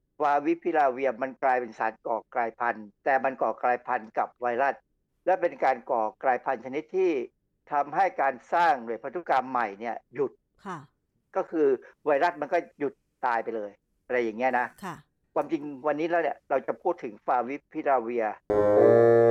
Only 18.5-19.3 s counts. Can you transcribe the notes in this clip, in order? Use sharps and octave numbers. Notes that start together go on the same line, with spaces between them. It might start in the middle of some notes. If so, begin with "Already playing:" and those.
Already playing: G#2
A#2